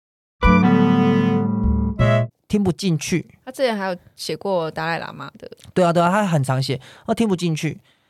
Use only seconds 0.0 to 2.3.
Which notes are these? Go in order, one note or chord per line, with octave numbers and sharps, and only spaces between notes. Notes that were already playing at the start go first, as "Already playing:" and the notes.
G2 F#3 A3 B4 D6
A2 D3 G3 B3
D2
A#2 G#3 C#5 E5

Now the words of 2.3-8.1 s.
听不进去。他之前还有写过达赖喇嘛的。对啊，对啊，他很常写，我听不进去。